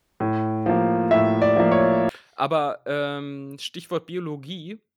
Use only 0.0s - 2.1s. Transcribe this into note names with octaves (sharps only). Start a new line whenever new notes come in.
A2
F3 A#3
A2 E5
D5
F3 A#3
C#5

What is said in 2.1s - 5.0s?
Aber ähm, Stichwort Biologie